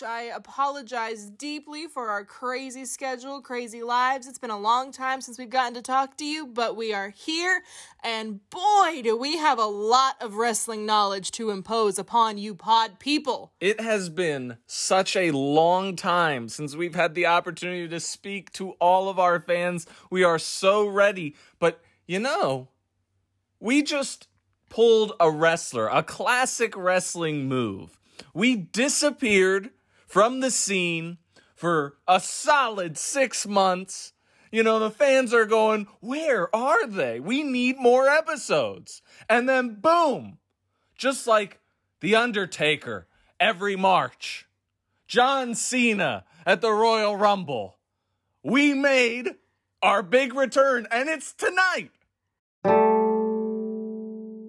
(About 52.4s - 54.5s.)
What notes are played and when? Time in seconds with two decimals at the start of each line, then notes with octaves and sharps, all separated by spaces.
52.65 G3 A3